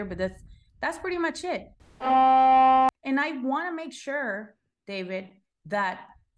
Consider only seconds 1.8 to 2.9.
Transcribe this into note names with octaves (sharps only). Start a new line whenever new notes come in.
C4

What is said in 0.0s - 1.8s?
But that's that's pretty much it.